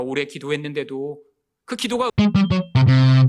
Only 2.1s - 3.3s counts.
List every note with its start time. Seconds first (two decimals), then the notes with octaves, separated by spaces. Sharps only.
2.19 G#3
2.35 G3
2.51 F#3
2.75 C3
2.88 C3